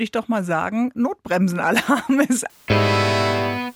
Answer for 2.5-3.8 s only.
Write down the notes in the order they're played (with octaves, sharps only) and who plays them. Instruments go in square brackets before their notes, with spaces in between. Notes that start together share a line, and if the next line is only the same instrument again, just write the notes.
[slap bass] G#2 [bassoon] G3 [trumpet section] A3 E4 [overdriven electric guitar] B3 D#5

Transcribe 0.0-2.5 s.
ich doch mal sagen, Notbremsenalarm ist